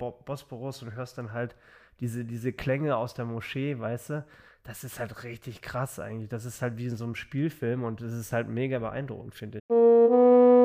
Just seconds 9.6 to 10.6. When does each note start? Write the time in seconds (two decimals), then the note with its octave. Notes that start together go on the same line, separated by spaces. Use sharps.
9.70 A#3
10.09 B3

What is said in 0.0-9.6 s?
Bo Bosporus und hörst dann halt diese, diese Klänge aus der Moschee, weißt du, das ist halt richtig krass eigentlich. Das ist halt wie in so einem Spielfilm und das ist halt mega beeindruckend, finde